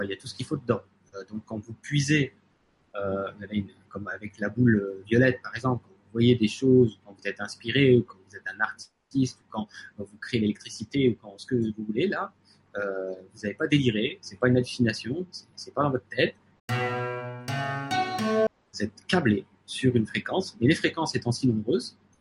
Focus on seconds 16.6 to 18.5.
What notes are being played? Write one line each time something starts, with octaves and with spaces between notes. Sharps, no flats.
B2
C#3
F#4
A3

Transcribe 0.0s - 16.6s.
Il y a tout ce qu'il faut dedans. Euh, donc quand vous puisez, euh, comme avec la boule violette par exemple, quand vous voyez des choses, quand vous êtes inspiré, quand vous êtes un artiste, quand, vous créez l'électricité, ou quand ce que vous voulez là, euh, vous n'avez pas déliré, c'est pas une hallucination, c'est pas dans votre tête,